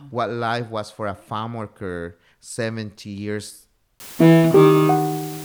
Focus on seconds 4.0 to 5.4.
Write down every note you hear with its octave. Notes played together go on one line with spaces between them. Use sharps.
E3 E4
D#3 G4
F#5